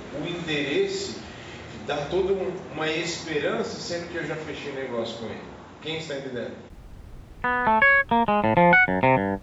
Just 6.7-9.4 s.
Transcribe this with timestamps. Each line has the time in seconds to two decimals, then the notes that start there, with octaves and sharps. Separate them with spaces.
7.44 B3
7.67 A3
7.82 C#5
8.11 A#3
8.28 G#3
8.44 A2
8.57 F3
8.73 F#5
8.88 F#2
9.03 C3
9.17 G2